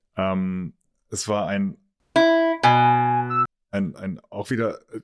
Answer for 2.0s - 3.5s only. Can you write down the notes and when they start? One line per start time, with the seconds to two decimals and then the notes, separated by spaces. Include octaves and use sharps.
2.16 E4
2.63 B2 G#5
3.30 E6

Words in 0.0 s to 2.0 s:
Ähm, es war ein,